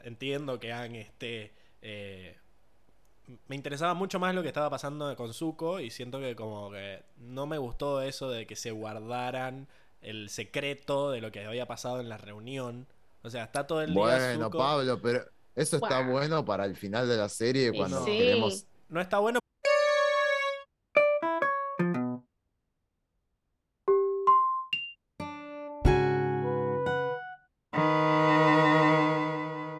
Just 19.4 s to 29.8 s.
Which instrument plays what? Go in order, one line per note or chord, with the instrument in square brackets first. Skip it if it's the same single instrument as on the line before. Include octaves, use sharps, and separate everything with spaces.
[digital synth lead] C#5 [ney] D5
[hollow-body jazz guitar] D5
E4
C#5
F3
B2
[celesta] G4
C6
F7
[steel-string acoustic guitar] D4
[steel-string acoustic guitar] G#2 F#4 G#5 [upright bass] C#3
[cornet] B4
[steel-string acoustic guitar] F#5
[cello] D#3 B4